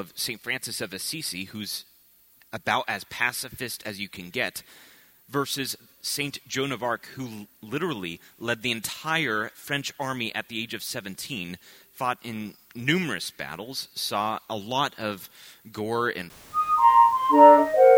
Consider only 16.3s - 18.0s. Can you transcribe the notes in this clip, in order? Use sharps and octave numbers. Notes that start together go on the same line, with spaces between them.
D#6
A#5 C6
C6
D4 A4 D5 A#5
D#5
A#4 C5 F#5